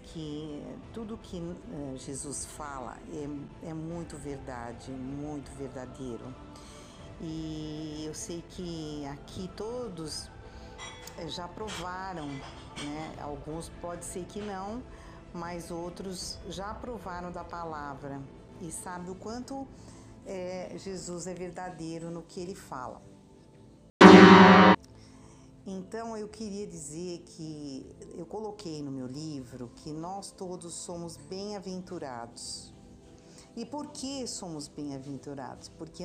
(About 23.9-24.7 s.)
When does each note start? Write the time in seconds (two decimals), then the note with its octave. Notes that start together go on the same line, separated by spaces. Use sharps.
24.01 F2 G#2 F#3 G3